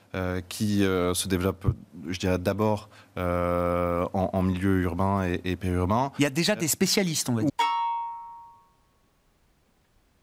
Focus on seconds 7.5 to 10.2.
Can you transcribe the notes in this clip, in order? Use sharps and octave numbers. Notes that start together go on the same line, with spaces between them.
A#5 C#6 E6